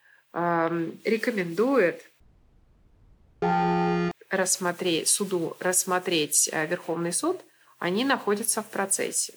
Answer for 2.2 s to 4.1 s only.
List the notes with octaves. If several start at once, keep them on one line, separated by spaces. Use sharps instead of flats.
F3 G#4 G5 A5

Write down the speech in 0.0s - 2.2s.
Эм, рекомендует